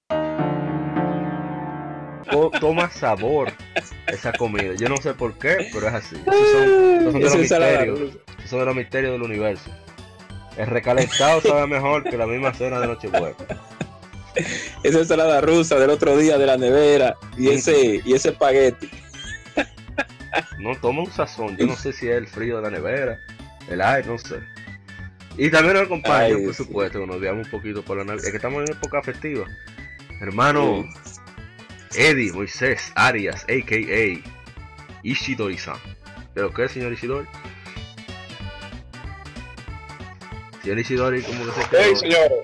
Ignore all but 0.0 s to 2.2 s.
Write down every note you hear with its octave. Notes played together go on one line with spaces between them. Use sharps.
D#2 D#4
D3 F3
D#2
D3 F3